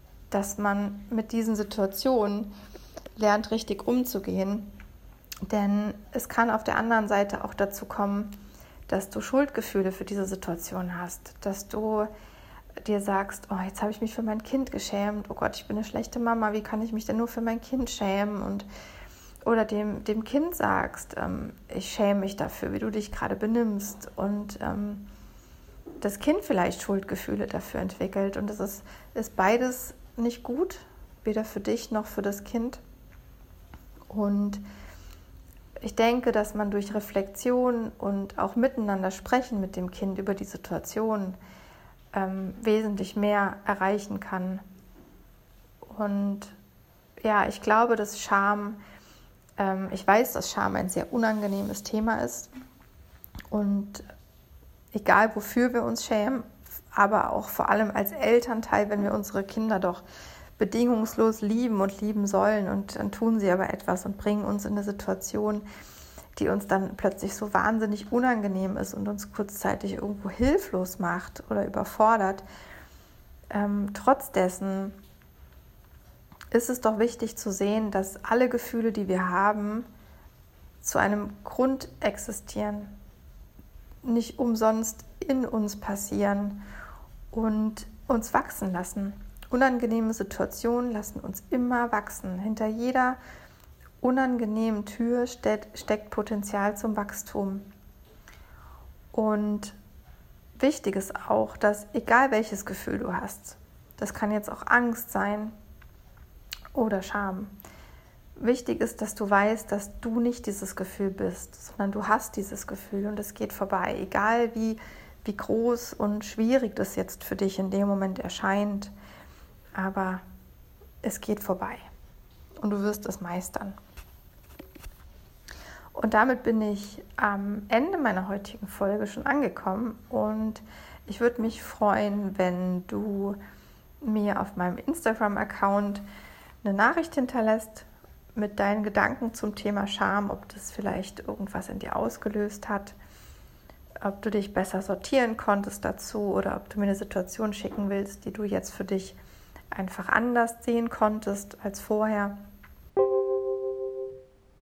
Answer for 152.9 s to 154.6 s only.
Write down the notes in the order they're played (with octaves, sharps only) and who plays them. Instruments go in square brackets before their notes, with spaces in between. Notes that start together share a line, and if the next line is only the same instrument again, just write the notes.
[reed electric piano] G4 C5